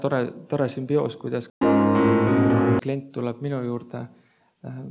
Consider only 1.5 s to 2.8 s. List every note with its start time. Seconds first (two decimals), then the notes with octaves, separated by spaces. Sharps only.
1.61 G#2 C#4 F4 A#4 D#5
1.95 A2
2.27 B2 C#4 F4 A#4 D#5
2.50 A#2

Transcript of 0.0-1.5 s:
tore, tore sümbioos, kuidas